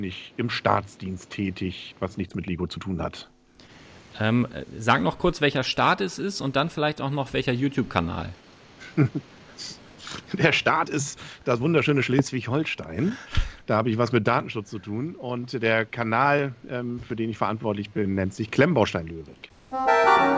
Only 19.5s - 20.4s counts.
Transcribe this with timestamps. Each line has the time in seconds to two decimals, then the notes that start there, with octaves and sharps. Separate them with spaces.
19.72 C4
19.87 A#4 E5 G5 A5
20.06 F#4 G4 G5 A#5 D6 F#6
20.19 D#3 F#3 C#4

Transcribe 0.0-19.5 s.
ich im Staatsdienst tätig, was nichts mit Lego zu tun hat. Ähm, sag noch kurz, welcher Staat es ist und dann vielleicht auch noch welcher YouTube-Kanal. Der Staat ist das wunderschöne Schleswig-Holstein. Da habe ich was mit Datenschutz zu tun. Und der Kanal, ähm, für den ich verantwortlich bin, nennt sich Klemmbaustein Lübeck.